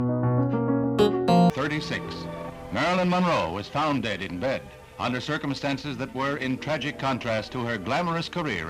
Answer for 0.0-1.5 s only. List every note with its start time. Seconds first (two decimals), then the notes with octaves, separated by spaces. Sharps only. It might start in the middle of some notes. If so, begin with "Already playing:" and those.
Already playing: B2 B3
0.08 D#4
0.23 B2
0.38 C#4
0.53 A#3
0.68 C#4
0.84 C#4
0.98 G#3 F#4
1.13 F#4
1.28 F3 A#3